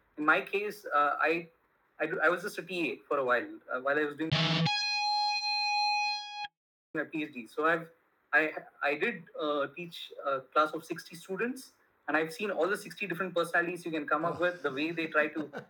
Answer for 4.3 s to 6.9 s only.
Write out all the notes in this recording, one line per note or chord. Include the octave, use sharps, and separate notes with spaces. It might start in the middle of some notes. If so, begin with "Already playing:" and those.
D#3 E3
G#5